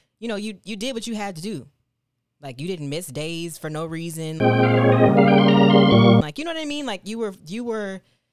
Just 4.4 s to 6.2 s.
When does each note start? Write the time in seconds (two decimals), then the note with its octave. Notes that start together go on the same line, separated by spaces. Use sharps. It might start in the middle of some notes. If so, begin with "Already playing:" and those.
Already playing: A#2 G#3 C4 G5
4.63 F5
4.77 C#5
4.92 D#5
5.05 C#3 G3 A#3
5.17 F5
5.27 G5
5.38 C6
5.48 A#5
5.70 C6
5.91 A#2 G3 A#3 C#6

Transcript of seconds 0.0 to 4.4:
you know you you did what you had to do. Like you didn't miss days for no reason.